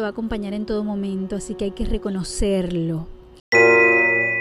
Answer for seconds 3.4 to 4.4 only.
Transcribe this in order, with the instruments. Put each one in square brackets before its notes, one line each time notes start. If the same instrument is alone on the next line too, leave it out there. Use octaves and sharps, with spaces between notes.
[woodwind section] F#2 A#2 [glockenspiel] B6 D#7